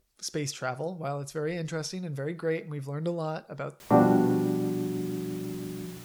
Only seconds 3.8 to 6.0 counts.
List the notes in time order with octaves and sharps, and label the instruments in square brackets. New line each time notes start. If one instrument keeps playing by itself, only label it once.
[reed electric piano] B2 F3 G3 D4 F#4